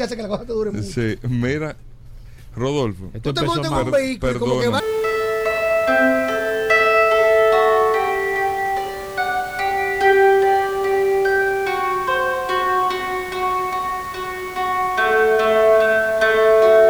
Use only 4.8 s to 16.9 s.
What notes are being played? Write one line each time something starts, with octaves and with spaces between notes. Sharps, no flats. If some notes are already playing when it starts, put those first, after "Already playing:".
Already playing: A4
E5
E5
C4
A4
E5
A4
F#4
G4
G4
D5
F#5
G4
G4
D5
G4
G5
F#4
C5
F#4
F#4
F#4
F#4
F#4
F#4
A3
A3
A3
A3
F#4